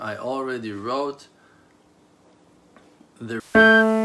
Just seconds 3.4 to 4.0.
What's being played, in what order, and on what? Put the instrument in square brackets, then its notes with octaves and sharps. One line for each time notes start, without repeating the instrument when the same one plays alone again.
[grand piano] A3 [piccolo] G6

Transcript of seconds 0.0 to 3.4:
I already wrote the